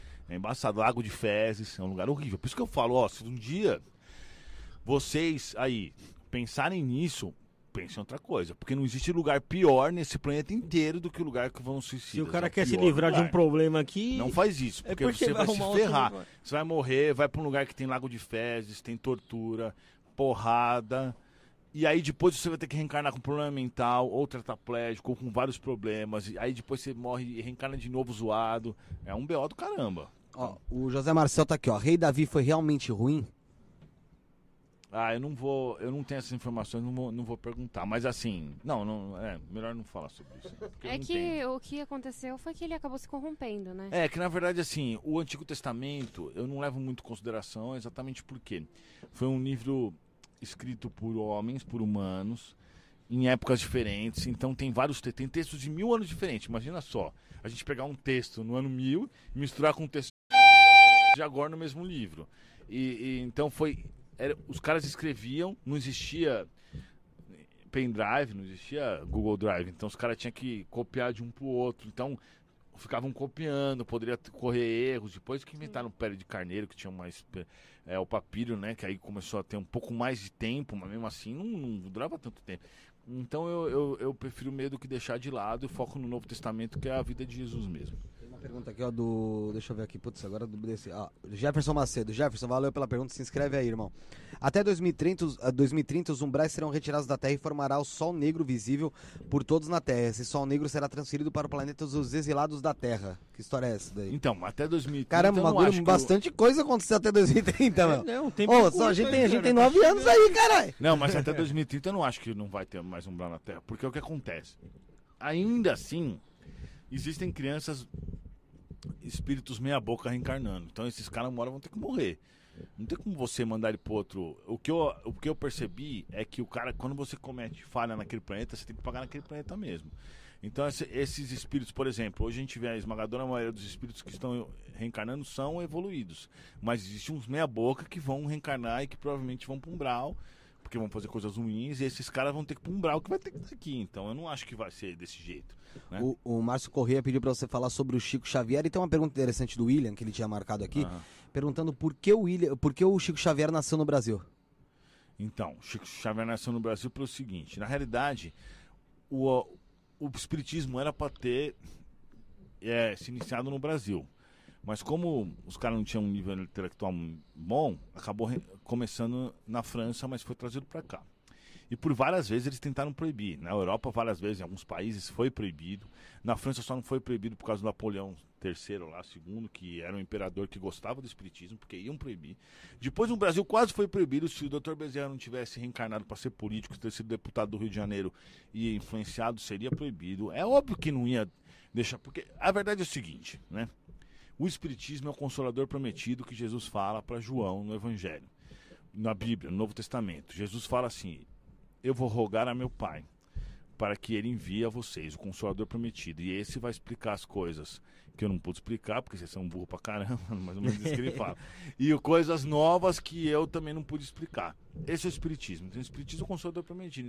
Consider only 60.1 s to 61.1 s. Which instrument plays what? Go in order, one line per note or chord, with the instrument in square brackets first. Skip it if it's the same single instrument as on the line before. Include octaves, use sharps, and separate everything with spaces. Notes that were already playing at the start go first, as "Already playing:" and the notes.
[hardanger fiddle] G5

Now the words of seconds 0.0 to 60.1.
É embaçado, lago de fezes, é um lugar horrível. Por isso que eu falo, ó, se um dia vocês aí pensarem nisso, pensem em outra coisa. Porque não existe lugar pior nesse planeta inteiro do que o lugar que vão suicidas. Se o cara É quer se livrar de um lugar. problema aqui. Não faz isso, É porque, porque você vai vai se ferrar. lugar. Você vai morrer, vai pra um lugar que tem lago de fezes, tem tortura, porrada. E aí depois você vai ter que reencarnar com problema mental, ou tetraplégico, ou com vários problemas. E aí depois você morre e reencarna de novo zoado. É um BO do caramba. Ó, o José Marcel tá aqui, ó. Rei Davi foi realmente ruim? Ah, eu não vou, eu não tenho essas informações, não vou, não vou perguntar. Mas assim, não, não, é melhor não falar sobre isso. né? É que tenho. o que aconteceu foi que ele acabou se corrompendo, né? É, que na verdade, assim, o Antigo Testamento eu não levo muito em consideração exatamente porque foi um livro escrito por homens, por humanos, em épocas diferentes, então tem vários te- tem textos de mil anos diferentes. Imagina só, a gente pegar um texto no ano mil e misturar com um texto